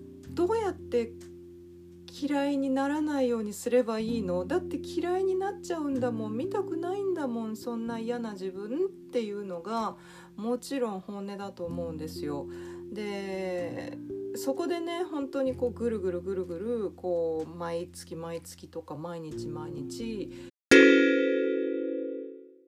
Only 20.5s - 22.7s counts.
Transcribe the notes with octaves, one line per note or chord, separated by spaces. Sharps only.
C#4 E4 F#4 A4 B4 C5